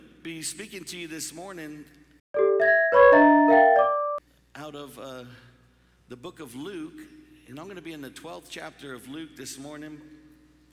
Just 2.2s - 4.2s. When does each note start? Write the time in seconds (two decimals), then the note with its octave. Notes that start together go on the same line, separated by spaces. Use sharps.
2.34 G4 A4 D5
2.60 E5 G#6 A#6
2.92 B4 C#5 B5 C#6 G#6
3.12 D4 D#5 E5 A#5 A6
3.48 A#4 E5 F5 G5 A6
3.76 D5 D6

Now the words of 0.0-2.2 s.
be speaking to you this morning